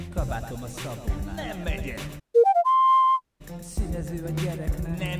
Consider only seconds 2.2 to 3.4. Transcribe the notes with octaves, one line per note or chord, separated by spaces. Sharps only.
A#4
G5
F5
C6